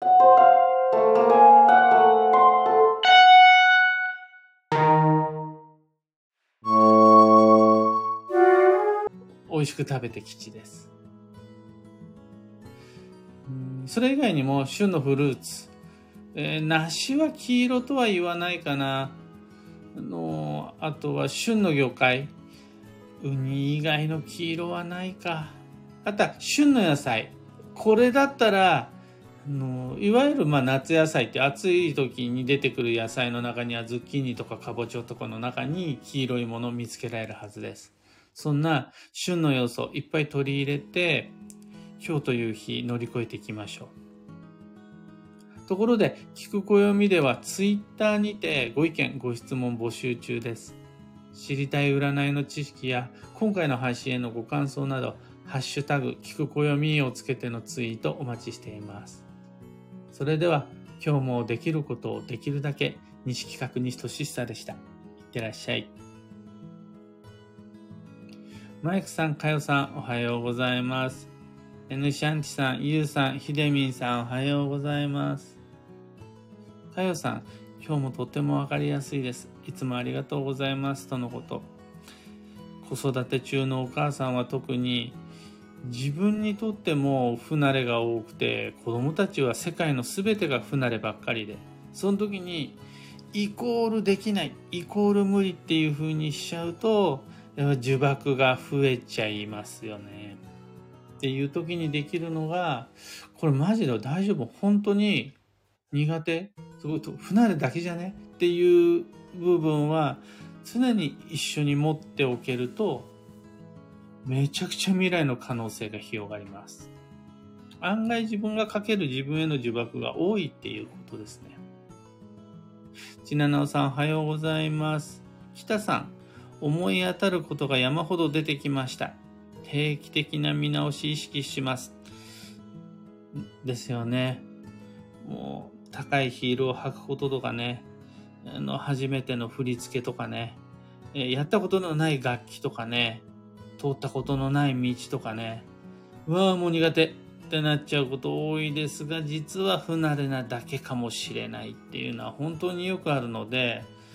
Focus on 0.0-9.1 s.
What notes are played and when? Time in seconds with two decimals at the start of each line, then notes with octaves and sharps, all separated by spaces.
0.02 F#5
0.20 C5
0.37 F5
0.92 A3
1.15 A#3
1.30 G#5
1.68 F#5
1.91 A3
2.33 C6
2.66 A4
3.05 F#5
4.72 D#3 A#5
6.65 A2 C#6
8.30 F4 F#4 D5
8.67 G#4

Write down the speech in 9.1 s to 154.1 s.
美味しく食べて吉です。それ以外にも旬のフルーツ。えー、梨は黄色とは言わないかな。あの、あとは旬の魚介。ウニ以外の黄色はないか。あとは旬の野菜。これだったら、あのいわゆるまあ夏野菜って暑い時に出てくる野菜の中にはズッキーニとかかぼちゃとかの中に黄色いものを見つけられるはずです。そんな旬の要素いっぱい取り入れて今日という日乗り越えていきましょう。ところで、聞く暦ではツイッターにてご意見、ご質問募集中です。知りたい占いの知識や今回の配信へのご感想など、ハッシュタグ、聞く暦をつけてのツイートお待ちしています。それでは、今日もできることをできるだけ、西企画西俊久でした。いってらっしゃい。マイクさん、かよさん、おはようございます。N シャンチさん、ゆうさん、ひでみんさん、おはようございます。かよさん、今日もとてもわかりやすいです。いつもありがとうございます。とのこと。子育て中のお母さんは特に自分にとっても不慣れが多くて子供たちは世界の全てが不慣ればっかりでその時にイコールできないイコール無理っていう風にしちゃうと呪縛が増えちゃいますよね。っていう時にできるのがこれマジで大丈夫？本当に苦手？すごい。不慣れだけじゃね？っていう部分は常に一緒に持っておけるとめちゃくちゃ未来の可能性が広がります。案外自分がかける自分への呪縛が多いっていうことですね。ちななおさんおはようございます。北さん、思い当たることが山ほど出てきました。定期的な見直し意識します。ですよね。もう、高いヒールを履くこととかね、あの、初めての振り付けとかね、やったことのない楽器とかね、通ったことのない道とかね、うわぁもう苦手ってなっちゃうこと多いですが、実は不慣れなだけかもしれないっていうのは本当によくあるので、